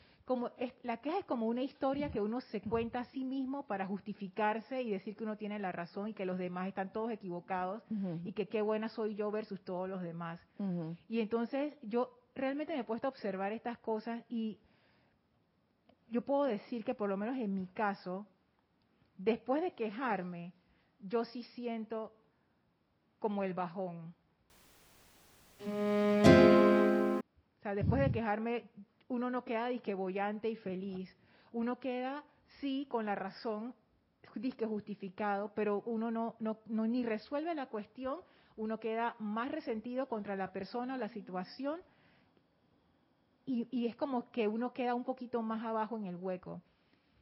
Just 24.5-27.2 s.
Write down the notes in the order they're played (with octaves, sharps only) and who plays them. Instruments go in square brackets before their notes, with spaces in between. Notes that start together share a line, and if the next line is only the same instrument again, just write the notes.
[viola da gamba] G#3
[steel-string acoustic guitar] C4 F4 E5